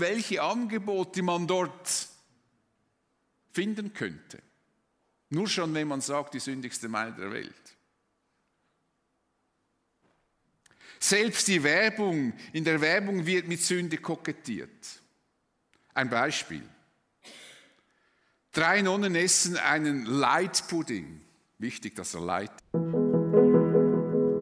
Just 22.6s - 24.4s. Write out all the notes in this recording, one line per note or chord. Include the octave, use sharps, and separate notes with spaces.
E3
G#3 B3
E3
G#3 B3
E3
G#3 B3
E3
G#3 B3